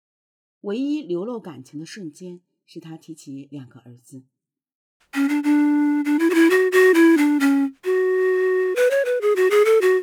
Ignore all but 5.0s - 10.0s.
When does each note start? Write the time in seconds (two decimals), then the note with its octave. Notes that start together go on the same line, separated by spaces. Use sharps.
5.15 C#4
5.29 D4
5.44 D4
6.05 D4
6.19 E4
6.30 F#4
6.34 E4
6.50 F#4
6.72 F#4
6.94 E4
7.17 D4
7.40 C#4
7.85 F#4
8.76 B4
8.90 C#5
9.05 B4
9.21 G#4
9.36 F#4
9.50 G#4
9.65 A4
9.81 F#4